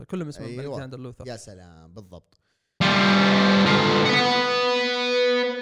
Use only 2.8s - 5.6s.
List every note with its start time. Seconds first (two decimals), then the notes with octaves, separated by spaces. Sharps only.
2.81 G3 F4
3.66 D3 F4
4.06 B4 F#5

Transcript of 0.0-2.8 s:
كلهم اسمهم أيوة. ألكساندر لوثر. يا سلام بالضبط.